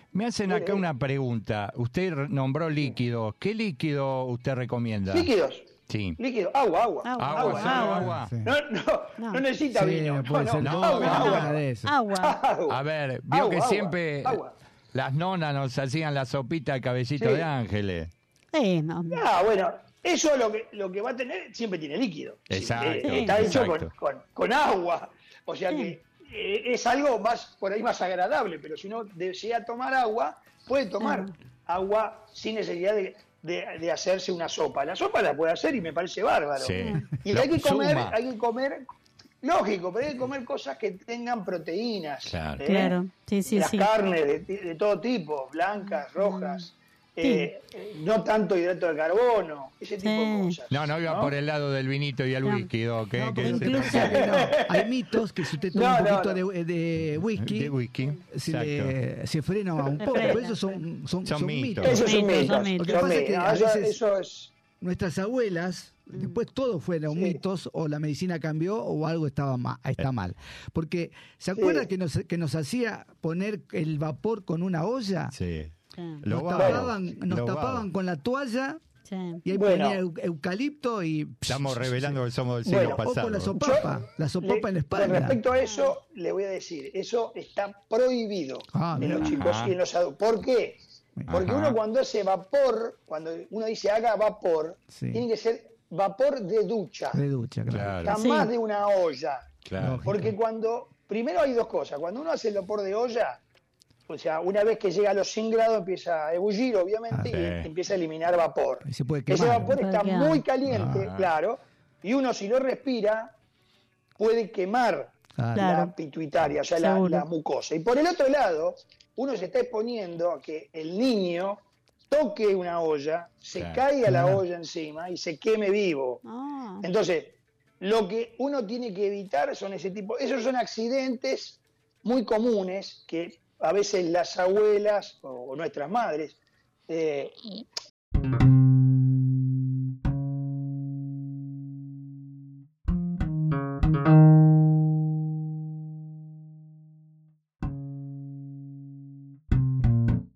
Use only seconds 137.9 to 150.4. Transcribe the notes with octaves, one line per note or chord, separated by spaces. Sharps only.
C#3
C3
A#2
C3
C#3
F3
D#3
C#3
D#3
C#3
D#3
C#3
C3
A#2
F2